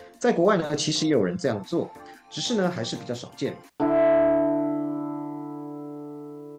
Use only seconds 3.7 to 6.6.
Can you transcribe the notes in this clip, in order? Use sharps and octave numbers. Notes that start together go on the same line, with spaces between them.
D3 E4